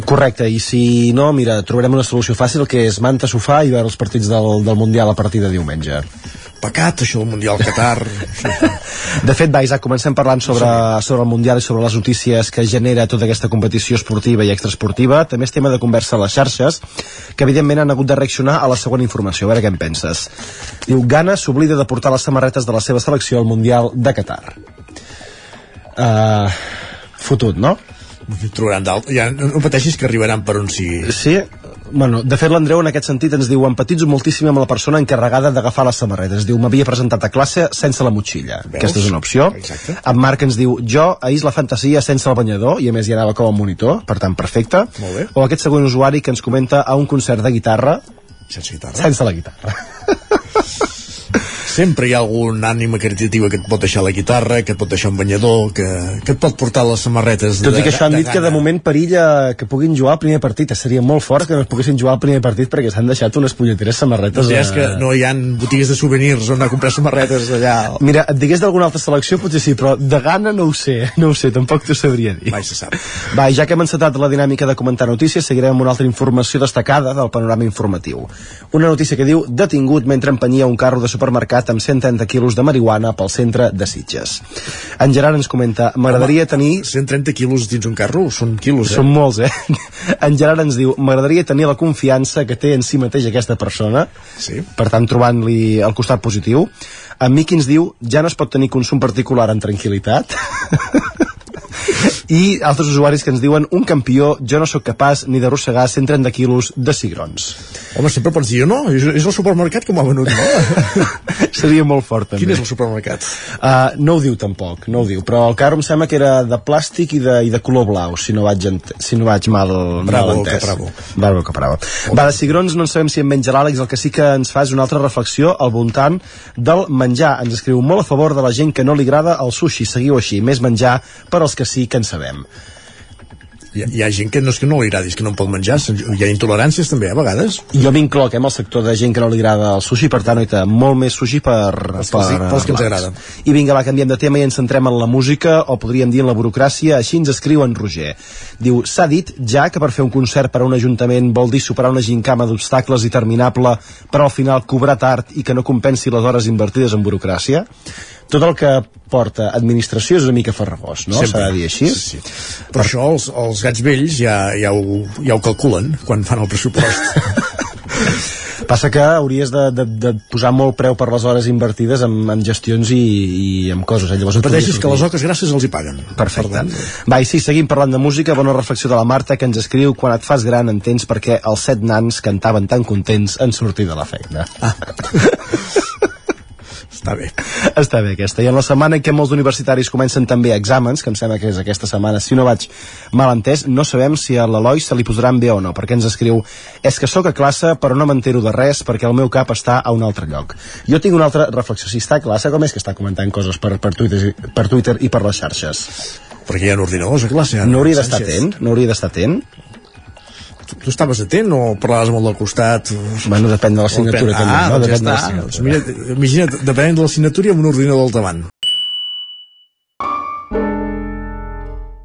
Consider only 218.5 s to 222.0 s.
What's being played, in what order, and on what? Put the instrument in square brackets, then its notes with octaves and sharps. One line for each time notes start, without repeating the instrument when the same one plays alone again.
[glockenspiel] F#7
[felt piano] C#6 D6
[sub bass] F1 [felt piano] G#3 D4 A4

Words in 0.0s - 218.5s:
Correcte, i si no, mira, trobarem una solució fàcil que és manta sofà i veure els partits del, del Mundial a partir de diumenge. Pecat, això del Mundial Qatar. De fet, va, Isaac, comencem parlant sobre, sobre el Mundial i sobre les notícies que genera tota aquesta competició esportiva i extraesportiva. També és tema de conversa a les xarxes, que evidentment han hagut de reaccionar a la següent informació. A veure què en penses. Diu, Ghana s'oblida de portar les samarretes de la seva selecció al Mundial de Qatar. Uh, fotut, no? Trobaran dalt. Ja, no, no pateixis que arribaran per on sigui. Sí, bueno, de fet l'Andreu en aquest sentit ens diu empatitzo moltíssim amb la persona encarregada d'agafar les samarretes. Diu, m'havia presentat a classe sense la motxilla. Veus? Aquesta és una opció. Exacte. En Marc ens diu, jo ahir la fantasia sense el banyador, i a més hi anava com a monitor, per tant, perfecte. Molt bé. O aquest següent usuari que ens comenta a un concert de guitarra Sense guitarra. sense la guitarra. Sempre hi ha algun ànima caritativa que et pot deixar la guitarra, que et pot deixar un banyador, que, que et pot portar les samarretes Tot i que això han dit que de gana. moment perilla que puguin jugar al primer partit. Seria molt fort que no es poguessin jugar al primer partit perquè s'han deixat unes punyeteres samarretes. Ja és que a- no hi han botigues de souvenirs on anar a comprar samarretes allà. Mira, et digués d'alguna altra selecció potser sí, però de gana no ho sé, no ho sé, tampoc t'ho sabria dir. Mai se sap. Va, ja que hem encetat la dinàmica de comentar notícies, seguirem amb una altra informació destacada del panorama informatiu. Una notícia que diu detingut mentre empenyia un carro de supermercat amb 130 quilos de marihuana pel centre de Sitges. En Gerard ens comenta, m'agradaria tenir... 130 quilos dins un carro? Són quilos, eh? Són molts, eh? En Gerard ens diu, m'agradaria tenir la confiança que té en si mateix aquesta persona, sí. per tant trobant-li el costat positiu. En Miqui ens diu, ja no es pot tenir consum particular en tranquil·litat. i altres usuaris que ens diuen un campió, jo no sóc capaç ni d'arrossegar 130 quilos de cigrons. Home, sempre pots dir, no, és, és el supermercat que m'ha venut, no? Seria molt fort, també. Quin és el supermercat? Uh, no ho diu tampoc, no ho diu, però el carro em sembla que era de plàstic i de, i de color blau, si no vaig, si no vaig mal, Bravo, mal entès. Bravo, que bravo. Va, de cigrons no en sabem si en menja l'Àlex, el que sí que ens fa és una altra reflexió al voltant del menjar. Ens escriu molt a favor de la gent que no li agrada el sushi, seguiu així, més menjar per als que sí que en sabem. Hi, ha- hi ha gent que no és que no li agradi, és que no en pot menjar. Hi ha intoleràncies també, a vegades. Jo m'incloc eh, amb el sector de gent que no li agrada el sushi, per tant, oita, molt més sushi per... Pels que els- pels que ens agrada. I vinga, va, canviem de tema i ens centrem en la música, o podríem dir en la burocràcia, així ens escriu en Roger. Diu, s'ha dit ja que per fer un concert per a un ajuntament vol dir superar una gincama d'obstacles interminable, però al final cobrar tard i que no compensi les hores invertides en burocràcia? Tot el que porta administració és una mica farragós, no? Sempre. S'ha de dir així? Sí, sí. Per això els, els gats vells ja, ja, ho, ja ho calculen quan fan el pressupost. Passa que hauries de, de, de posar molt preu per les hores invertides en, en gestions i, i en coses. Eh? Llavors pateixis que les oques grasses els hi paguen. Perfecte. Va, i sí, seguim parlant de música. Bona reflexió de la Marta, que ens escriu quan et fas gran entens perquè els set nans cantaven tan contents en sortir de la feina. Ah. Està bé. Està bé aquesta. I en la setmana en què molts universitaris comencen també exàmens, que em sembla que és aquesta setmana, si no vaig mal entès, no sabem si a l'Eloi se li posaran bé o no, perquè ens escriu és que sóc a classe però no m'entero de res perquè el meu cap està a un altre lloc. Jo tinc una altra reflexió. Si està a classe, com és que està comentant coses per, per, Twitter, per Twitter i per les xarxes? Perquè hi ha ordinadors a classe. No hauria d'estar atent? No hauria d'estar atent? Tu estaves atent o parlaves molt del costat? Bueno, depèn de l'assignatura Ah, també, no? doncs ja de està. l'assignatura. Doncs mira, imagina't, depenent de l'assignatura i amb un ordinador al davant.